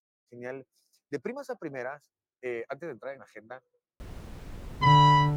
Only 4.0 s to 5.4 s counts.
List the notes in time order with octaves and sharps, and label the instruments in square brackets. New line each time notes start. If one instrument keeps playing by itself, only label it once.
[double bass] D3 [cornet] B5